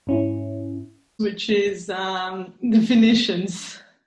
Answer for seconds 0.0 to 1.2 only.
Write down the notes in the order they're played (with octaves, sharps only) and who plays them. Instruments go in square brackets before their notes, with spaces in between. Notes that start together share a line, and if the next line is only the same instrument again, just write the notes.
[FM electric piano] G#2 C#4 E4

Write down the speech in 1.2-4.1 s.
which is um, definitions